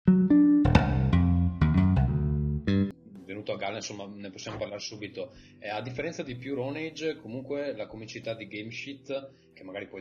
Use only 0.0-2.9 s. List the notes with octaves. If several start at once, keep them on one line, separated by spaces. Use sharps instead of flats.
F#3
D4
D#1
C2
F2
D#2
F#2
C2
D2
G2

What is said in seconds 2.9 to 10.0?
venuto a galla, insomma, ne possiamo parlare subito. Eh, a differenza di Pure Onage, comunque la comicità di Game Sheet, che magari puoi